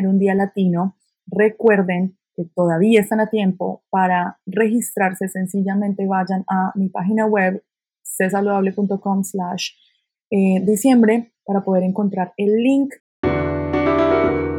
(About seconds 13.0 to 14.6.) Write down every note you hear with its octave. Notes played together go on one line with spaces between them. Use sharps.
E2 D3 D4 F#4
D4 F#4
E4 G4
E4 G4
F#4 A#4
E2 D3 F#4 A#4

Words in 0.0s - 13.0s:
un día latino. Recuerden que todavía están a tiempo para registrarse. Sencillamente vayan a mi página web, cesaludable.com slash eh, diciembre para poder encontrar el link